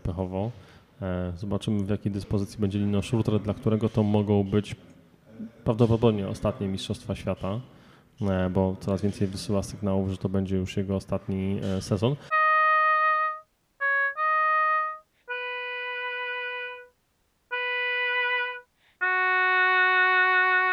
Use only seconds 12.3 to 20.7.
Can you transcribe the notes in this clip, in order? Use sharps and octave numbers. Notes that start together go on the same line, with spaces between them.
D#5
C#5
D#5
B4
B4
F#4